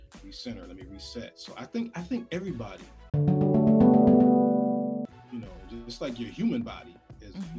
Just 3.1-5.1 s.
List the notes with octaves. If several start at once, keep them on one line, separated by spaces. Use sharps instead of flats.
D3
F#3
G3
A3
A3
G3 B3
A3
G3 B3
G3 B3